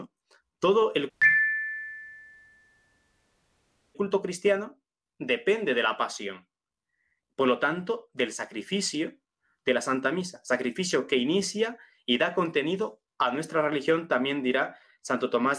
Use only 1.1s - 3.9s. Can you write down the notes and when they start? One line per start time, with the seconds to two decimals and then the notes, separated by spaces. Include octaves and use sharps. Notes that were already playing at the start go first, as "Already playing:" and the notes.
1.22 A6 C7 D7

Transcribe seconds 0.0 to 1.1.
¿no? Todo el